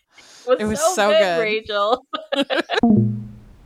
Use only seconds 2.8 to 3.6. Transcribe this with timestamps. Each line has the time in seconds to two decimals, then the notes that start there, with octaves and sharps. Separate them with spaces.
2.83 A#3
2.90 G#3
2.97 A#2